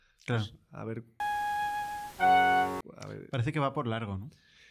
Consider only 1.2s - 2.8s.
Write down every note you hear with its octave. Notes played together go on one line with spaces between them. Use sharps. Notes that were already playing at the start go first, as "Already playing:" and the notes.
Already playing: G#5
F#2 C#3 F#3 F#5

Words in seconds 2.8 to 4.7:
a ver. Parece que va por largo, ¿no?